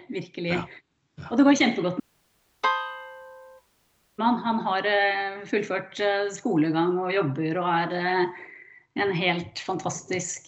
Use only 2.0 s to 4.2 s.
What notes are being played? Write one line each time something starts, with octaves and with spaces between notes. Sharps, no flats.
C5 A5 B5 D#6